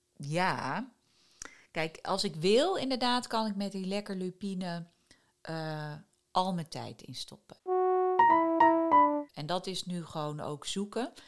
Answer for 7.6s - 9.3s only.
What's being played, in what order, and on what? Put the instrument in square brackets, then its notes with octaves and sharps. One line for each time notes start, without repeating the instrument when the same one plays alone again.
[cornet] F#4
[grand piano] A#5
[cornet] E4 [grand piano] B5
[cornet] E4 [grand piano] A#5
[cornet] D4 [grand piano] B5